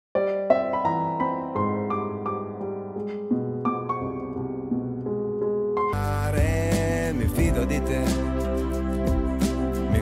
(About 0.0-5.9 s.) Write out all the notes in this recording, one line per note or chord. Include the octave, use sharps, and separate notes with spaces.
G3 D5
C4 E5
B5
E3 A#5
C4 B5
G#2 C6
G3 D6
G3 D6
G3
G#3
B2
B2 D6
C#6
C2
C2
B2
G#3
G#3
C6